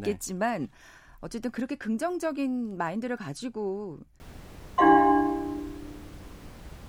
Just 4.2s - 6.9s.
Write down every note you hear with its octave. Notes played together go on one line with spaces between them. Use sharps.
D4 E4 G4 D#5 F5 C6